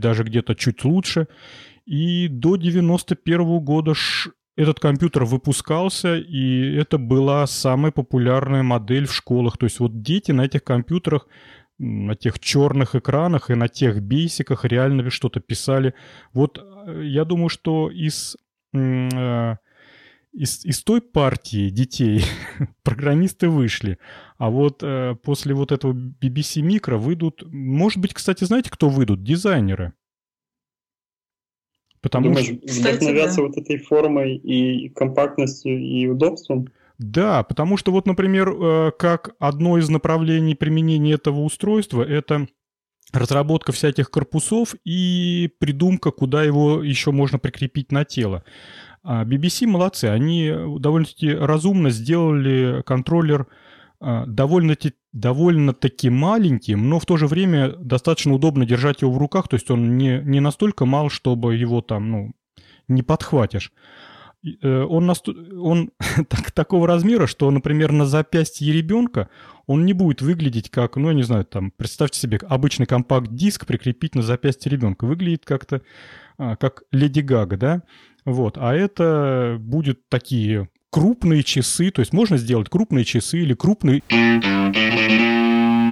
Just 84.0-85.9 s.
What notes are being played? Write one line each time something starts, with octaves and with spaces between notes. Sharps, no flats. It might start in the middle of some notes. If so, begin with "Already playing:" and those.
A#2
G2
A2
A#2
A2
A2
A#2